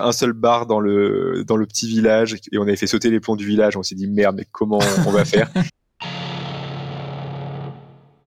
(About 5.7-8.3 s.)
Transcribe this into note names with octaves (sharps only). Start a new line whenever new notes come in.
C#3 F3 A3 A#5